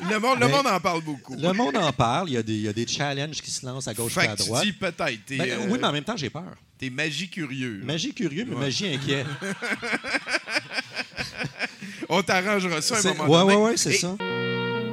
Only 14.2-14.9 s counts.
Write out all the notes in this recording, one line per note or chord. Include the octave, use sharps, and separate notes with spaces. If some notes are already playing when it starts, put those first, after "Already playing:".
Already playing: F#3 A#4
B2
A3